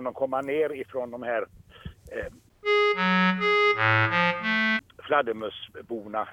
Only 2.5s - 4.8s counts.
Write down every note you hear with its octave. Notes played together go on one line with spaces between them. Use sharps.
G#4
F#3
G#4
A2
F3
A3